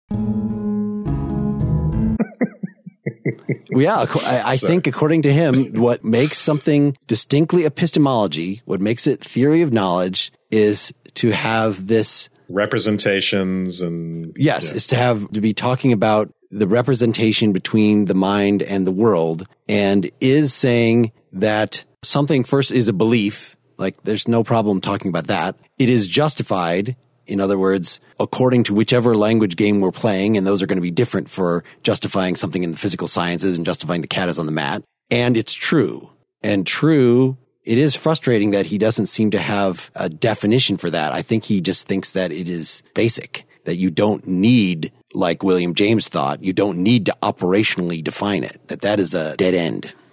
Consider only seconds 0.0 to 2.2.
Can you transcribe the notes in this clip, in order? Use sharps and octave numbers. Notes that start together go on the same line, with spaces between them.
A2 G#3
G#3
C#2 C#3 E3
G#3
D2 B2 D#3 E3
A#1 G#2 A3